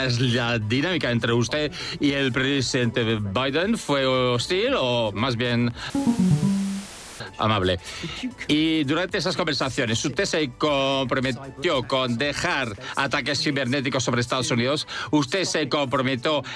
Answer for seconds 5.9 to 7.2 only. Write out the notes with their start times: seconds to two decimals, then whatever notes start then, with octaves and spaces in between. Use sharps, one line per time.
5.95 C#4
6.07 A#3
6.19 F#3
6.31 D3
6.43 G3